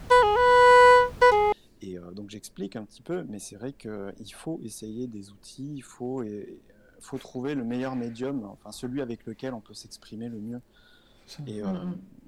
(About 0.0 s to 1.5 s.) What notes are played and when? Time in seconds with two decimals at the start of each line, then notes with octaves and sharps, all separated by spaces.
0.11 B4
0.23 G#4
0.36 B4
1.22 B4
1.32 G#4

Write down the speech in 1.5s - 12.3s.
Et euh, donc j'explique un petit peu. Mais c'est vrai qu'il faut essayer des outils. Il faut, et, et, euh, faut trouver le meilleur médium, enfin celui avec lequel on peut s'exprimer le mieux. Et, euh, Mm,